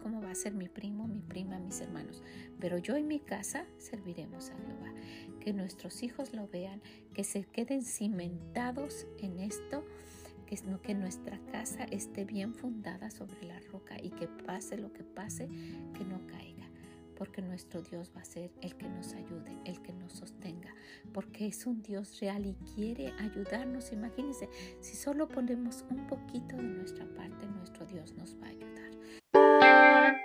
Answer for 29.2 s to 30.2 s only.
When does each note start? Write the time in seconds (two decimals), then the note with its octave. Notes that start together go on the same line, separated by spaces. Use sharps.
29.35 D4 G4 A4
29.62 C4 G5 C7 D7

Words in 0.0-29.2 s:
cómo va a ser mi primo, mi prima, mis hermanos, pero yo en mi casa serviremos a Jehová. Que nuestros hijos lo vean, que se queden cimentados en esto que, que nuestra casa esté bien fundada sobre la roca y que pase lo que pase, que no caiga porque nuestro Dios va a ser el que nos ayude, el que nos sostenga, porque es un Dios real y quiere ayudarnos. Imagínense, si solo ponemos un poquito de nuestra parte, nuestro Dios nos va a ayudar.